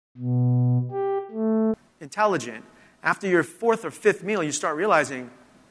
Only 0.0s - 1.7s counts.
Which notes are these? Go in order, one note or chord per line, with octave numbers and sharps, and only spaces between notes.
B2
G4
A3